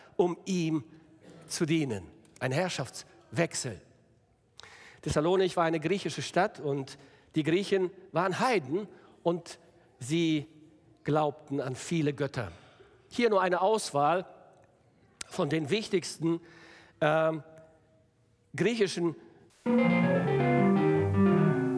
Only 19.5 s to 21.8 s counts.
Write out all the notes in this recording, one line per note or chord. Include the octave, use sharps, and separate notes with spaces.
A#3 B4
C5
F3
C5
C3 C#5
A4
C#2
G4
B3 F4
G3
D#3 G4
G2
G3
F4
D#3
F#4
C3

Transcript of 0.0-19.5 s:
um ihm zu dienen. Ein Herrschaftswechsel. Thessalonich war eine griechische Stadt und die Griechen waren Heiden und sie glaubten an viele Götter. Hier nur eine Auswahl von den wichtigsten äh, griechischen